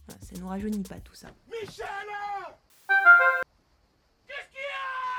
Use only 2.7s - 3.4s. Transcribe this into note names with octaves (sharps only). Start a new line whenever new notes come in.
G5
F5
C5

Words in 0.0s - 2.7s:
Ça nous rajeunit pas tout ça. Michel